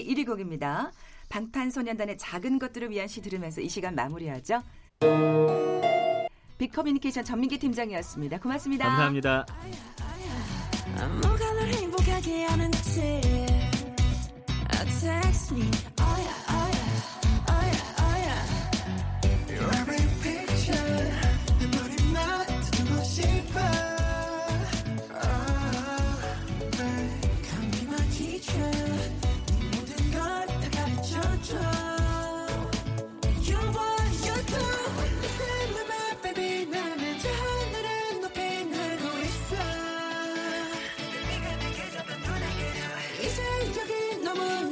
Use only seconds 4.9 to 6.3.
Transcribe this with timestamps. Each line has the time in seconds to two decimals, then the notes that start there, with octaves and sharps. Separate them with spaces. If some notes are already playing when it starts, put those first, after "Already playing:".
5.01 D#3
5.48 F#4
5.83 F5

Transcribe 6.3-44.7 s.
빅커뮤니케이션 전민기 팀장이었습니다. 고맙습니다. 감사합니다. 뭐